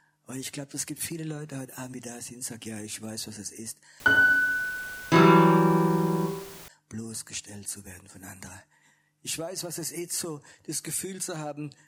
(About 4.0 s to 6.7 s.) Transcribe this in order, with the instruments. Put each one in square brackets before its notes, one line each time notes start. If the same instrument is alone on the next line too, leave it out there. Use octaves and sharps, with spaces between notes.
[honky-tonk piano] F#6
[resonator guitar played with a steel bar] E3 F#3 G3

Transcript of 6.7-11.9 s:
bloßgestellt zu werden von anderen. Ich weiß, was es ist, so das Gefühl zu haben,